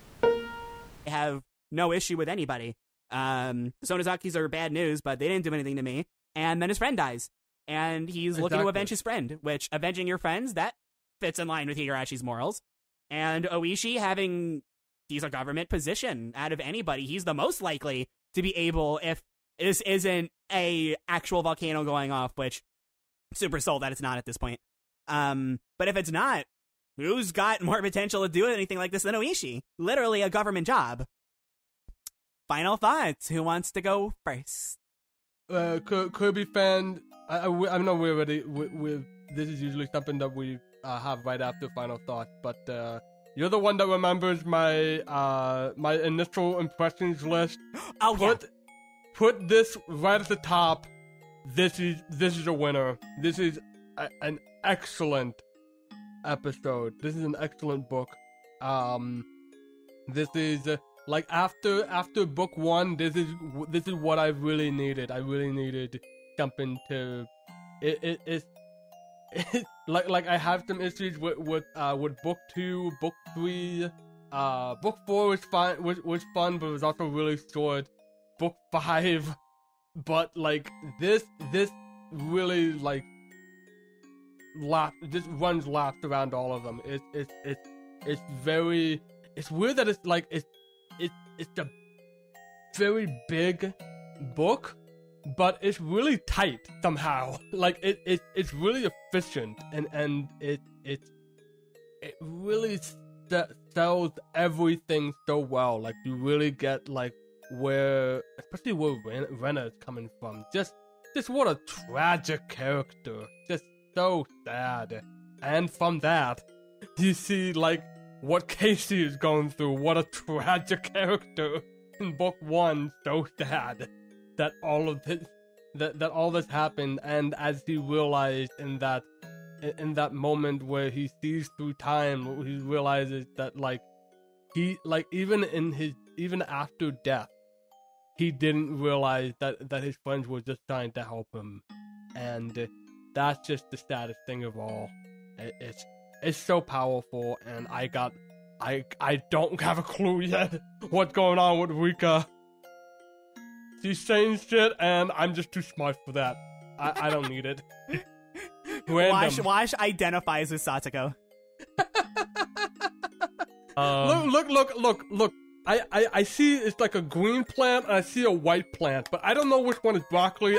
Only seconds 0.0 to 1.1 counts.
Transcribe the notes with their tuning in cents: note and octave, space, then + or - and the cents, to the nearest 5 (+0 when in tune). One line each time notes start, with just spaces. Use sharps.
A#4 +5